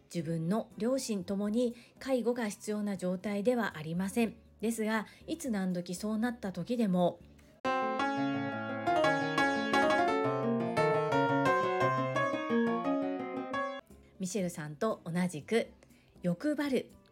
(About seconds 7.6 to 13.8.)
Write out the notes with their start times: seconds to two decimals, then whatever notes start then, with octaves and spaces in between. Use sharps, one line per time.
7.65 F#3 C4
7.82 A3
7.99 A3 C#4
8.17 C#3
8.34 A2
8.52 A2
8.69 C4
8.86 D#3 F4
8.96 D#4
9.03 D#3 C#4
9.21 D#3
9.38 F2 C#4
9.55 A3
9.72 F#3 C#4
9.82 D#4
9.90 F#3 C#4
9.98 F4
10.08 C#4 A4
10.24 C3
10.43 A#3
10.60 F3
10.77 D#3 A4
10.94 D#3
11.11 C#3 A#4
11.29 C#3
11.45 F#3 C5
11.63 F#3
11.80 C3 C5
11.97 C4
12.15 D#4 C#5
12.33 D#4
12.50 A#3
12.67 F3
12.84 C#4 D#5
13.02 F#3
13.19 C4
13.36 C4
13.53 C4 C#5